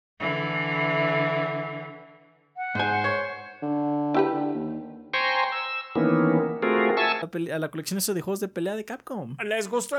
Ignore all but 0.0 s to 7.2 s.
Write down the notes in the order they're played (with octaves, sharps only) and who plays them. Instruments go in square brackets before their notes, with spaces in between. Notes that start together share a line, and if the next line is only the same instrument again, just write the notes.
[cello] D3 E3
[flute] F#5
[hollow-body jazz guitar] G#2 G#5 [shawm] C5
[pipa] C#5
[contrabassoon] D3
[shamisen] E4 G4 B4
[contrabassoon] D3
D#2
[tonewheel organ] C5 G5 G#5 A#5 C6 C#6
E6
D#3 E3 A#3 B3 C#4
A3 C4 F4 F#4 G#4 A#4
E5 G#5 A5 C#6 E6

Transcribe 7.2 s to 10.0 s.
a la colección eso de juegos de pelea de Capcom. Les gustó